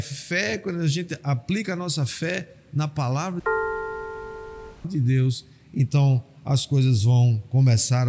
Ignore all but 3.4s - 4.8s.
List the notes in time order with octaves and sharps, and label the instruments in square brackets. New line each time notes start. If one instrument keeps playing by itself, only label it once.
[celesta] G4 A4 A5 C6 F6 A#6